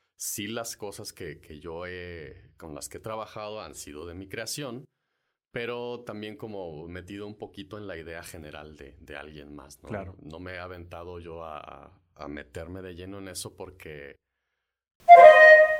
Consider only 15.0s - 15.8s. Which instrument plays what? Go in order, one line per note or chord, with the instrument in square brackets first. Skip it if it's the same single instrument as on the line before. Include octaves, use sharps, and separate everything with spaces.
[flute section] F5
C5
D#5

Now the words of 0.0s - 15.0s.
Sí, las cosas que, que, yo he, con las que he trabajado han sido de mi creación, pero también como metido un poquito en la idea general de, alguien más, ¿no? Claro. No me he aventado yo a, a meterme de lleno en eso porque